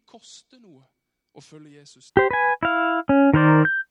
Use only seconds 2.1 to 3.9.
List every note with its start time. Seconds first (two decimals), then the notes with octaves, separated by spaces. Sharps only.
2.17 G4 C5
2.31 B4 G#5
2.63 E4 F5
3.09 C#4
3.34 D#3 A#4 C5 D5
3.65 G6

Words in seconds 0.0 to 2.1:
koste noe å følge Jesus